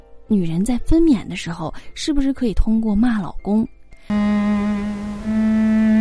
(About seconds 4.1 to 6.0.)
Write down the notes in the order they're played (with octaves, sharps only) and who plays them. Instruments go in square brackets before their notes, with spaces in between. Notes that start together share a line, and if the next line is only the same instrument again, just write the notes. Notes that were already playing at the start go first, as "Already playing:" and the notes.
Already playing: [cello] G#3
A3